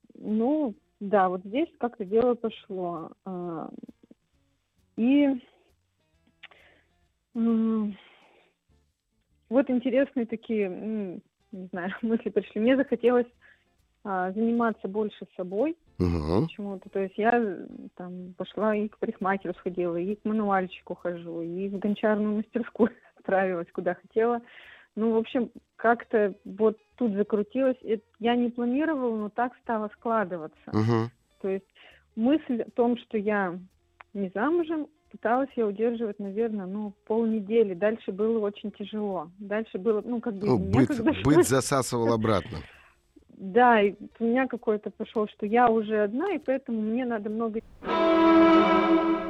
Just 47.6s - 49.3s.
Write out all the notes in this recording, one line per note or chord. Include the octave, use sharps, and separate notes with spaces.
F#3 G#3 E4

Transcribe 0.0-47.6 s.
ну, да, вот здесь как-то дело пошло. А, И вот интересные такие, не знаю, мысли пришли. Мне захотелось а, заниматься больше собой, Мгм. почему-то. То есть я там пошла и к парикмахеру сходила, и к мануальчику хожу, и в гончарную мастерскую отправилась, куда хотела. Ну, в общем, как-то вот тут закрутилось. И Я не планировала, но так стало складываться. Мгм. То есть мысль о том, что я не замужем, пыталась я удерживать, наверное, ну, полнедели. Дальше было очень тяжело. Дальше было, ну, как бы Ну, быт, быт засасывал обратно. Да, и у меня какой-то пошел, что я уже одна, и поэтому мне надо много